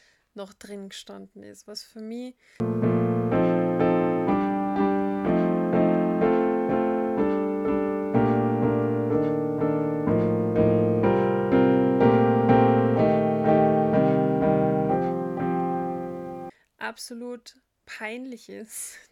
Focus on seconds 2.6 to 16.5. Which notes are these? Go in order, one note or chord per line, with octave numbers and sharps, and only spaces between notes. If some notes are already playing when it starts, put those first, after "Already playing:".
Already playing: A#2 F3 A3
A#2 F3 A3
F3 C4 D#4 A4
F3 C4 D#4 A4
G3 D4 G4
G3 D4 G4
F3 A3 C4 D#4
F3 A3 C4 D#4
A3 C4 F4 A4
A3 C4 F4 A4
G3 D4 A4
G3 D4 A4
A#2 A3 D4 G4 A#4
A#2 A3 D4 G4 A#4
D#3 A#3 D4 A4
D#3 A#3 D4 A4
A2 F3 A#3 D#4
A2 F3 A#3 D#4
C3 G3 C4 F4 A#4
C3 G3 C4 F4 A#4
A#2 A3 C4 G4 A#4
A#2 A3 C4 G4 A#4
D#3 A3 D#4 G4
D#3 A3 D#4 G4
C3 D#3 G3
C3 D#3 G3
F3 C4 G4
F3 C4 G4